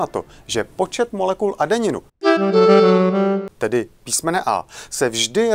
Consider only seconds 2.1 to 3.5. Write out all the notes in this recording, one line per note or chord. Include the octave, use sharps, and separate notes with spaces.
E4 G4
G3
F#3 A4
G3
F#3
G3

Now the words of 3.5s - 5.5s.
tedy písmene A, se vždy